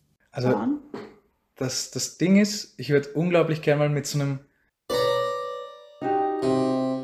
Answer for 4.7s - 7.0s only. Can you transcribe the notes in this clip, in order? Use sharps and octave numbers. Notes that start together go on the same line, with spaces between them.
B4 C#5 D5 A#5
D#4 F#4 G4
C3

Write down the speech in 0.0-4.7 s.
Also das, das Ding ist, ich würde unglaublich gerne mal mit so einem